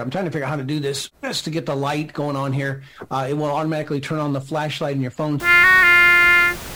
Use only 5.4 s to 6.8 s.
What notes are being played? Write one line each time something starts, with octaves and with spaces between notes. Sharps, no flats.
F4
F#4
F4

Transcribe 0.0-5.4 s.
I'm trying to figure out how to do this just to get the light going on here. Uh, it will automatically turn on the flashlight in your phone.